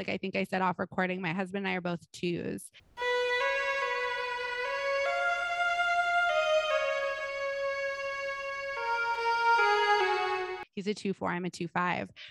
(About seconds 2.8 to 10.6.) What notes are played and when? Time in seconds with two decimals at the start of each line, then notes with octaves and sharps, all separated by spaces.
2.99 B4
3.40 C#5
3.82 B4
4.64 C#5
5.05 F5
6.29 D#5
6.70 C#5
7.12 C#5
8.76 A#4
9.17 A#4
9.58 G#4
10.00 F#4